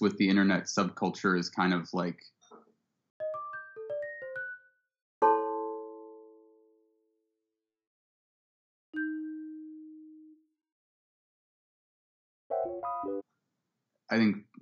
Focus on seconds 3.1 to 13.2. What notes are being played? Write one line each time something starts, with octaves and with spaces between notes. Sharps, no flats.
D#5
D6
G6
A4
D5
A#6
C5
F#6
E4 A4 C#5 A5 C6
D#4 G6
A#4 C5 C#5 E5 F#5 G5
F4 C#5
F5 B5 D#6
D4 G4 B4